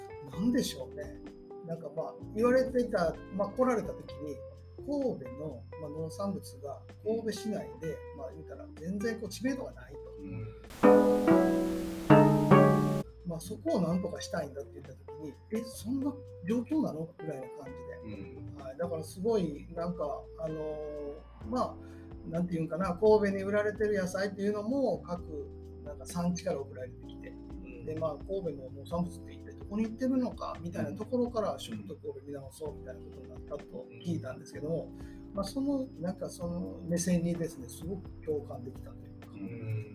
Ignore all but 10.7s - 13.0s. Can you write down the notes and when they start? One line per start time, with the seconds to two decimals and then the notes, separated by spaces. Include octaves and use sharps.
10.83 G#3 B3 D4
11.27 F#3 E4
12.10 D3 G#3 D#4 A4
12.51 D3 F#3 G#3 G4 C#5